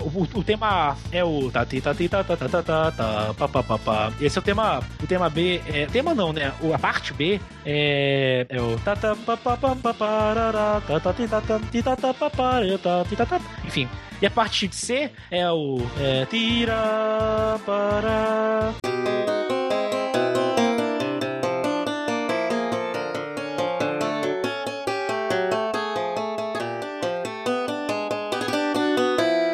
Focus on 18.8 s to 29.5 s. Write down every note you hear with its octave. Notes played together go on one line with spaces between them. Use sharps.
B2 G4
G#3
D#4 F#4
C4
G#3 E4
C4
B2 E4
C4
A#3
D4
C3
C3
F3
D4
D4
A#3
F3 E4
A#3 G#4
F3 A4
D3 A#4
D3
C#4
F3
D3
A3 A4
F#3
C#4
C#4
C#4 G4
A3
F#3
A3
A3 G#4
F3
A3
A3
G#4
A#2 G4
D4
F3
A3
B3
D4
G#3
G#3
B3 G4
G#4
D4 G4
D4 F#4
B3
F3 E4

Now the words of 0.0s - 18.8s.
O, o- o tema A é o ta ti ta ti ta ta ta ta ta ta pa pa pa pa. Esse é o tema. O tema B é. Tema não, né? O, a parte B é. É o ta ta pa pa pa pa pa. Enfim. E a parte de C é o. É. Tira para.